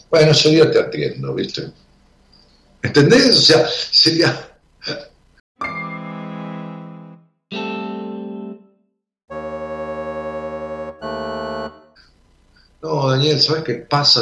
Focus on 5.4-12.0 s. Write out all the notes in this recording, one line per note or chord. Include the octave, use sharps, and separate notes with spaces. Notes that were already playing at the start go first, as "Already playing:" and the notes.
E3 G#3 C4 D6 C7
G3 A3 C4 A4
D#2 C#5
D#2 A3 F#6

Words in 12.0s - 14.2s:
No, Daniel, ¿sabes qué pasa?